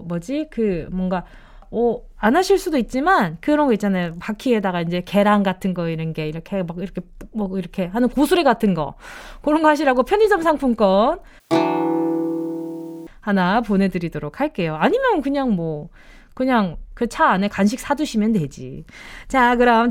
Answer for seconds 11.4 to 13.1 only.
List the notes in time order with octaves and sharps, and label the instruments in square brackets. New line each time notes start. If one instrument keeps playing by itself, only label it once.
[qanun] E3 F#3 D4